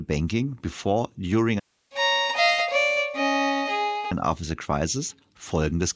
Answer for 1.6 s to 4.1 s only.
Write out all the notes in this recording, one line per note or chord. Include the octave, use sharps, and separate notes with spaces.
C#5 A#5
D#5 F5
C#5 D5
C#4 D#5
G#4